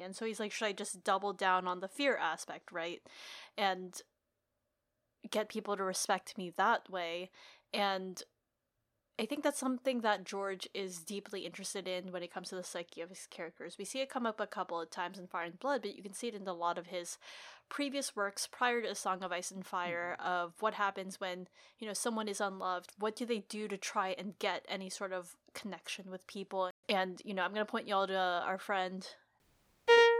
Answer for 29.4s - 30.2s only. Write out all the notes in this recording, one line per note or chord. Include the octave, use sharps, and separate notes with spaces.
A#4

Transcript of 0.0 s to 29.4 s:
And so he's like, should I just double down on the fear aspect, right? And get people to respect me that way. And I think that's something that George is deeply interested in when it comes to the psyche of his characters. We see it come up a couple of times in Fire and Blood, but you can see it in a lot of his previous works prior to A Song of Ice and Fire mm-hmm. of what happens when, you know, someone is unloved. What do they do to try and get any sort of connection with people? And, you know, I'm going to point y'all to our friend